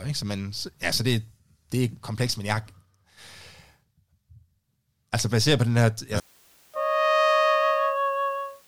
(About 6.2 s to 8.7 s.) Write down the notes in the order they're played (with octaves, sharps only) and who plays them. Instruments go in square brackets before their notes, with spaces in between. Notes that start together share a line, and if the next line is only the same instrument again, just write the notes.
[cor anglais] C#5 [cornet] D#5